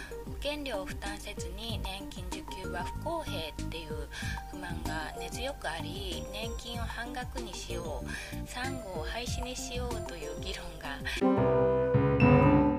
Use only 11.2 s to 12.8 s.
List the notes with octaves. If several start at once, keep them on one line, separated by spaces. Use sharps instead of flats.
G3 C4
C2 B4
C#2
G1 C#2 B3 E7
D4